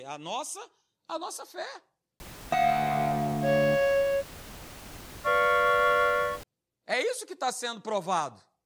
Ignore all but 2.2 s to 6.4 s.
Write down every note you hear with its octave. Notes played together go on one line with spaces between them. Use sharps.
D2 F5 F#5
C#5
B4 D5 F5 C#6